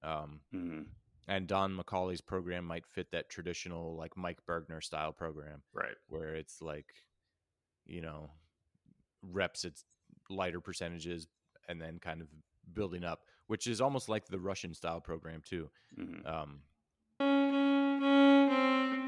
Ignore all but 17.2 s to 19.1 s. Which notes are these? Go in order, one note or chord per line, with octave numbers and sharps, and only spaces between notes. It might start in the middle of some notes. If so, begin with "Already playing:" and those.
Already playing: C#4
C#4
C#4
C4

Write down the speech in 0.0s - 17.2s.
Um, mm-hmm and Don McCauley's program might fit that traditional like Mike Burgener style program, right? Where it's like, you know, reps it's lighter percentages and then kind of building up, which is almost like the Russian style program too. Mm-hmm. Um,